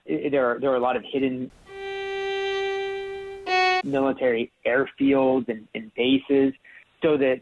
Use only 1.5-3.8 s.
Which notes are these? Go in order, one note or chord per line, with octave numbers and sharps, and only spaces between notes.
G4
F#4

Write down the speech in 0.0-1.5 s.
it- there are there are a lot of hidden